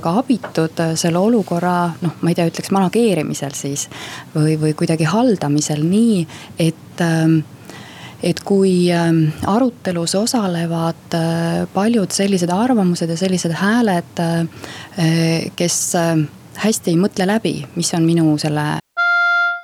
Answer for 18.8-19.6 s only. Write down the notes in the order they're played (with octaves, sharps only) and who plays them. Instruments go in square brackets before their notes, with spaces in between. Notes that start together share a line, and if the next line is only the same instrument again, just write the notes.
[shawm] F5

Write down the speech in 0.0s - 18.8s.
ka abitud äh, selle olukorra, noh, ma ei tea, ütleks manageerimisel siis. või, või kuidagi haldamisel nii, et, ähm, et kui ähm, arutelus osalevad paljud sellised arvamused ja sellised hääled, kes hästi ei mõtle läbi, mis on minu selle